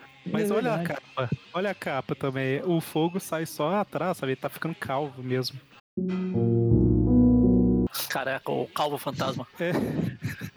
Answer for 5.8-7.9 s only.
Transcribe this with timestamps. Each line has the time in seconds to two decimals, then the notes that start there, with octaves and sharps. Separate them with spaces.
5.97 F#3
6.34 A#2
6.71 B1
7.07 B3
7.43 F#3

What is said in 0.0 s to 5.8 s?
Mas é olha a capa. Olha a capa também. O fogo sai só atrás, sabe? Ele tá ficando calvo mesmo.